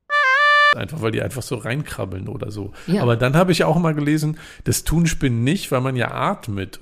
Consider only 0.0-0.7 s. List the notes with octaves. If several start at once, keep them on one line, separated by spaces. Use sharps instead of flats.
D5
C5
D5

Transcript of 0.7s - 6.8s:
einfach weil die einfach so reinkrabbeln oder so. Ja. Aber dann habe ich auch mal gelesen, das tun Spinnen nicht, weil man ja atmet